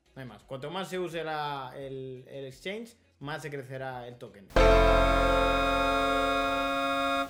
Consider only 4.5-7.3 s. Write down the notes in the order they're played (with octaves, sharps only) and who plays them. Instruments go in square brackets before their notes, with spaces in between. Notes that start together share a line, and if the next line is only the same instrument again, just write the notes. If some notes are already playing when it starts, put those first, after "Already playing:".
[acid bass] F1 [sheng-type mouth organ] C#4 F5 D#6 [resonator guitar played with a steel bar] E4 [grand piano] A4 C5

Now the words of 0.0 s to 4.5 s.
No hay más. Cuanto más se use el, el exchange, más se crecerá el token.